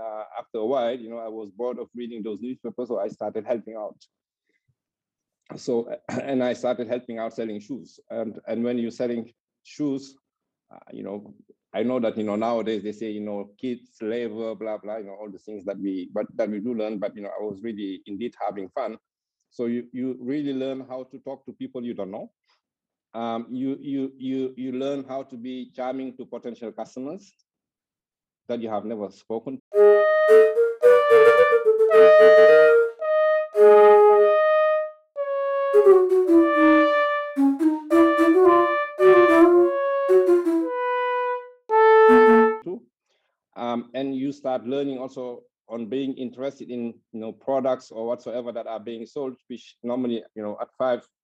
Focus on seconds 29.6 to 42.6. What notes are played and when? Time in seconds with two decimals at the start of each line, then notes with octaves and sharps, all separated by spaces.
29.74 G#4 D#5
30.29 A4
30.56 A#4
30.83 B4 D5
31.10 A#4
31.17 A4
31.24 A#4
31.38 B4
31.51 A#4
31.65 A4
31.78 A4
31.91 A4 D#5
32.19 A4
32.36 A4
32.47 A#4
33.01 D#5
33.55 G#4 D#5
34.10 D#5
35.18 C#5
35.73 G#4
35.84 G4
35.91 F#4
36.10 F#4
36.27 E4 D5
36.55 D#4
37.37 C#4
37.60 E4
37.63 D#4
37.91 E4 D5
38.18 E4
38.34 F#4
38.45 F4 D5
38.99 F#4 D5
39.13 F4
39.28 E4
39.41 F4
39.55 C#5
40.09 F#4
40.27 F4
40.45 E4
40.64 B4
41.72 A4
42.08 B3
42.26 A#3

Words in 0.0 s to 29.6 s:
uh, after a while, you know, I was bored of reading those newspapers, so I started helping out. So, and I started helping out selling shoes. And and when you're selling shoes, uh, you know, I know that you know nowadays they say you know kids labor, blah blah, you know, all the things that we but that we do learn. But you know, I was really indeed having fun. So you you really learn how to talk to people you don't know um, you, you, you, you learn how to be charming to potential customers that you have never spoken